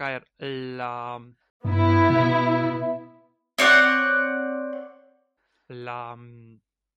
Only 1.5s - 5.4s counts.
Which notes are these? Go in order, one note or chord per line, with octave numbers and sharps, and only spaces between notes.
G2 B3 E4
B2
C4 C#5 D5 F#5